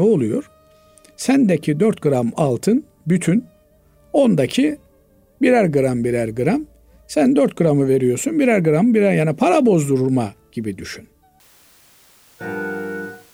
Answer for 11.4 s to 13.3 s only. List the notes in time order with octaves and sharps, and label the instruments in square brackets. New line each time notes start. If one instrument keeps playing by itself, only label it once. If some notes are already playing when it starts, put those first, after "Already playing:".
[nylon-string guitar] G2 F3 [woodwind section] A#4 F#5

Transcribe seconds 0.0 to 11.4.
oluyor? Sendeki 4 gram altın bütün, ondaki birer gram birer gram. Sen 4 gramı veriyorsun, birer gram birer yani para bozdurma gibi düşün.